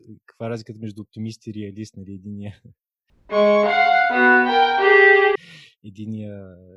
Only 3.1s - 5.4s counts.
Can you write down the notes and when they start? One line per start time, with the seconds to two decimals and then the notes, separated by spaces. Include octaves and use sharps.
3.30 G#3 C#6
3.66 F5 F#5
4.11 B3 F#4
4.45 A#4 G5
4.78 G4 G#4